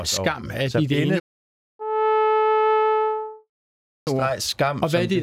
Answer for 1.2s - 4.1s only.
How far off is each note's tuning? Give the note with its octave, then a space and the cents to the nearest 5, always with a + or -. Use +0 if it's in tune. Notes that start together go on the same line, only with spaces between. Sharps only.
A4 -25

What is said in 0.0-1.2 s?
os over. skam er så dit ene